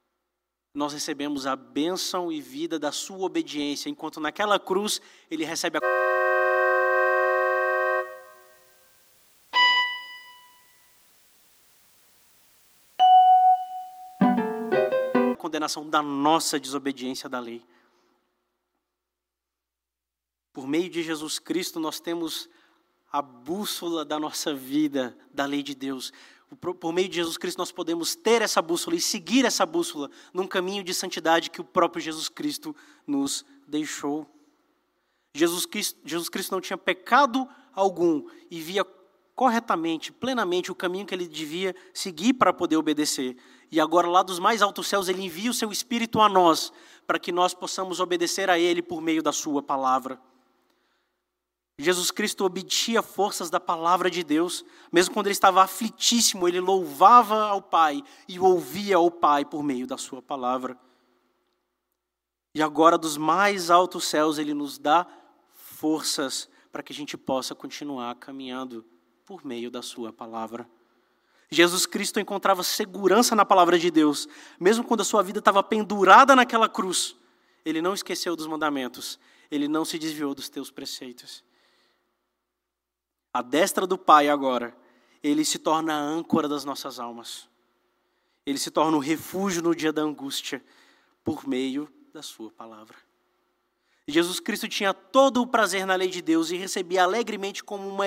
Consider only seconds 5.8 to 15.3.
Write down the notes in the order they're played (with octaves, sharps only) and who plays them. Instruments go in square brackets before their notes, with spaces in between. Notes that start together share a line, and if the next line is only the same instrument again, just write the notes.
[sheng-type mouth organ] F#4 C5 D#5
[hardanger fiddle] B5
[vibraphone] F#5
[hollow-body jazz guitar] G3 B3 F#5
A#3 A4
F#4 G4 C5 D#5
C5
B3 G4 B4 C5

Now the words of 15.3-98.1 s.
condenação da nossa desobediência da lei. Por meio de Jesus Cristo, nós temos a bússola da nossa vida, da lei de Deus. Por meio de Jesus Cristo, nós podemos ter essa bússola e seguir essa bússola num caminho de santidade que o próprio Jesus Cristo nos deixou. Jesus Cristo, Jesus Cristo não tinha pecado algum e via corretamente, plenamente o caminho que ele devia seguir para poder obedecer. E agora, lá dos mais altos céus, ele envia o seu Espírito a nós, para que nós possamos obedecer a ele por meio da sua palavra. Jesus Cristo obedia forças da palavra de Deus, mesmo quando ele estava aflitíssimo, ele louvava ao Pai e ouvia ao Pai por meio da sua palavra. E agora, dos mais altos céus, ele nos dá forças para que a gente possa continuar caminhando por meio da sua palavra. Jesus Cristo encontrava segurança na palavra de Deus, mesmo quando a sua vida estava pendurada naquela cruz. Ele não esqueceu dos mandamentos, ele não se desviou dos teus preceitos a destra do Pai agora, ele se torna a âncora das nossas almas. Ele se torna o refúgio no dia da angústia, por meio da Sua palavra. Jesus Cristo tinha todo o prazer na lei de Deus e recebia alegremente como uma